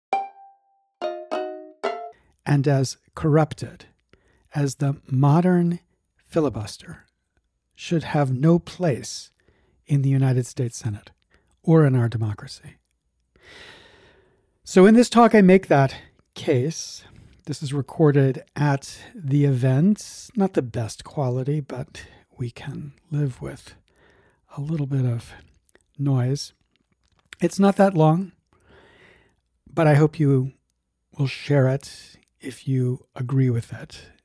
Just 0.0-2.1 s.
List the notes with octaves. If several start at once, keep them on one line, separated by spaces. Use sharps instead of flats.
G5
F4 D#5
D#4 F4 F#4
A4 E5 F5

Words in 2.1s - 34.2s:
and as corrupted as the modern filibuster should have no place in the United States Senate or in our democracy. So, in this talk, I make that case. This is recorded at the event. Not the best quality, but we can live with a little bit of noise. It's not that long, but I hope you will share it if you agree with it,